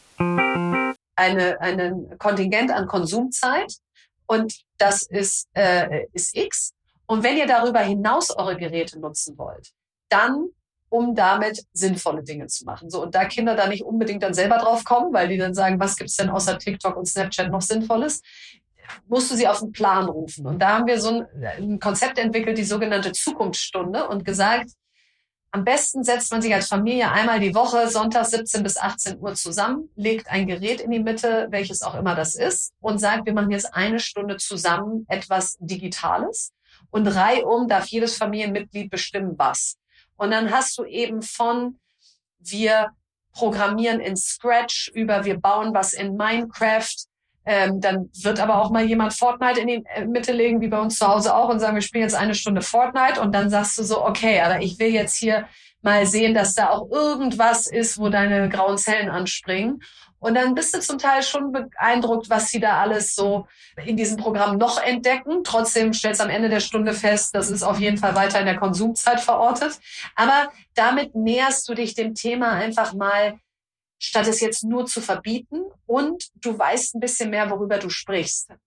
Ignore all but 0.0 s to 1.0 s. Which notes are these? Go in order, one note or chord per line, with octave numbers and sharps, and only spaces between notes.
F3
C4 G4 A#4
F3
C4 G4 A#4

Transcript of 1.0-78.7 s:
eine, einen Kontingent an Konsumzeit und das ist, äh, ist X. Und wenn ihr darüber hinaus eure Geräte nutzen wollt, dann um damit sinnvolle Dinge zu machen. So, und da Kinder da nicht unbedingt dann selber drauf kommen, weil die dann sagen, was gibt's denn außer TikTok und Snapchat noch Sinnvolles, musst du sie auf den Plan rufen. Und da haben wir so ein, ein Konzept entwickelt, die sogenannte Zukunftsstunde und gesagt, am besten setzt man sich als Familie einmal die Woche, Sonntag 17 bis 18 Uhr zusammen, legt ein Gerät in die Mitte, welches auch immer das ist, und sagt, wir machen jetzt eine Stunde zusammen etwas Digitales. Und reihum darf jedes Familienmitglied bestimmen, was. Und dann hast du eben von, wir programmieren in Scratch über, wir bauen was in Minecraft, ähm, dann wird aber auch mal jemand Fortnite in die äh, Mitte legen, wie bei uns zu Hause auch, und sagen, wir spielen jetzt eine Stunde Fortnite. Und dann sagst du so, okay, aber ich will jetzt hier mal sehen, dass da auch irgendwas ist, wo deine grauen Zellen anspringen. Und dann bist du zum Teil schon beeindruckt, was sie da alles so in diesem Programm noch entdecken. Trotzdem stellst du am Ende der Stunde fest, das ist auf jeden Fall weiter in der Konsumzeit verortet. Aber damit näherst du dich dem Thema einfach mal statt es jetzt nur zu verbieten und du weißt ein bisschen mehr, worüber du sprichst.